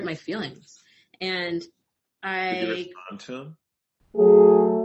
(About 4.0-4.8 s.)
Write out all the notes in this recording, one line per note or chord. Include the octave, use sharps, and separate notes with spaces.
F#3 A3 G#4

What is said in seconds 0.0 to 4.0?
my feelings. And I, Did you respond to him?